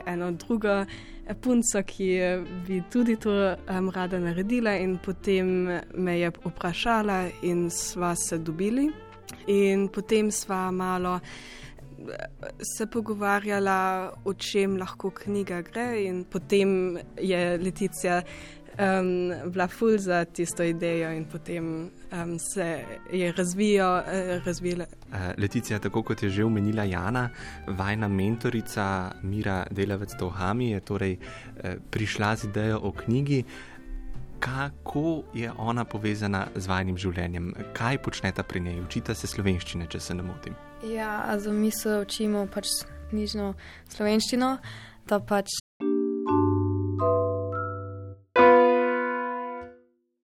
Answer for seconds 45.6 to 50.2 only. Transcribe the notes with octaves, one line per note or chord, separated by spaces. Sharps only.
A#3 D4 G4
G2 D4 F#4 A5 C6
B4 E5 C6 D#6
E6 F6
B3 F4 B4